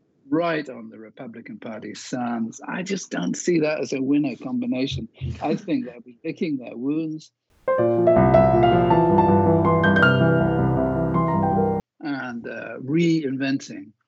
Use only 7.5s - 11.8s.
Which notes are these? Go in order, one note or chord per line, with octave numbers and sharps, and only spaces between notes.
C5
A#2 D5
F3
E5
C2
C2 E5
A#2
F5
F3
E3 A5
G2
A5
G2
E3
E3 C6
G2 G6
G6
C3 F6
E3
C2
C2
C3
E3
E3 C6
A#5
G2
G5
G2
A#4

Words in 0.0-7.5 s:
right on the Republican Party sands. I just don't see that as a winner combination. I think they'll be licking their wounds